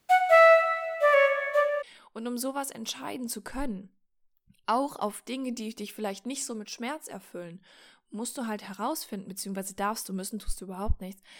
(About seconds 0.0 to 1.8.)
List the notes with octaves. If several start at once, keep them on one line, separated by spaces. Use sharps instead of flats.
F#5
E5
D5
C#5
D5